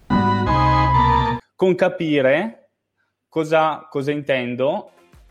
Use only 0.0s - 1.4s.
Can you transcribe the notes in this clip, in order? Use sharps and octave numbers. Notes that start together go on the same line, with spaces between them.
G#2 G3 B3 F#4 B5
C#2 C3 D#4 C5 G#5 B5
B2 A#3 A5